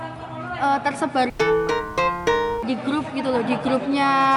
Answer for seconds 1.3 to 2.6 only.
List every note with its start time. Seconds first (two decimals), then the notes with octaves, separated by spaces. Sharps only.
1.39 E3 A4
1.69 G#2 A#4
1.98 F3 C5
2.27 G#2 A#4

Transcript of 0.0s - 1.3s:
eh, tersebar